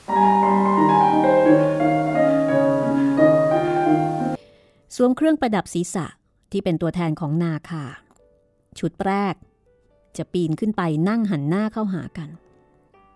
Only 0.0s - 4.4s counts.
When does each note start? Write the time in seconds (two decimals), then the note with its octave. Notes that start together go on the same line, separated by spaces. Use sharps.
0.08 G3 A#5
0.16 G#5
0.24 A#5
0.43 G3 C6
0.66 C6
0.77 D#3 A#5
0.89 G#5
1.01 G5
1.12 D#4
1.24 C5
1.46 D#3 C#5
1.80 D#3 F5
2.06 F5
2.14 C#4 D#5
2.48 C#3 C#5
2.83 C#4
3.17 D#3 D#5
3.51 F4 G5
3.76 G5
3.86 D#3 F5
4.20 C4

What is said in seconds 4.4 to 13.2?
สวมเครื่องประดับศีรษะที่เป็นตัวแทนของนาคาชุดแรกจะปีนขึ้นไปนั่งหันหน้าเข้าหากัน